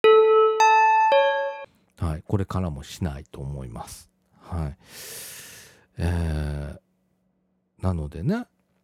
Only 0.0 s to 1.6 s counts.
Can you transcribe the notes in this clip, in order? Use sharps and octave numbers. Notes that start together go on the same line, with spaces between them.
A4
A5
C#5